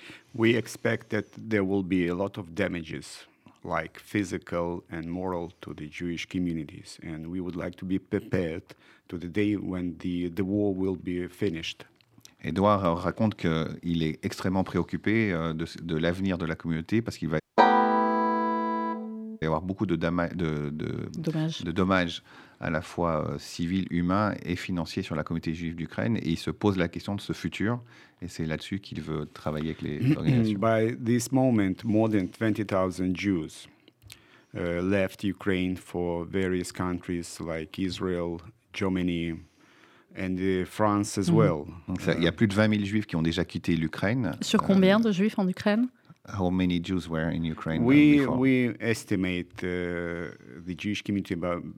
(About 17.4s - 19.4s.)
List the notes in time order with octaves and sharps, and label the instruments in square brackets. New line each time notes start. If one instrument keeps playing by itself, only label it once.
[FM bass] A3 [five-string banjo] B3 G4 A#5 [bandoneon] E4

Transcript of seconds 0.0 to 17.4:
We expect that there will be a lot of damages, like physical and moral, to the Jewish communities, and we would like to be prepared to the day when the, the war will be finished. Edouard raconte qu'il est extrêmement préoccupé de, de l'avenir de la communauté parce qu'il va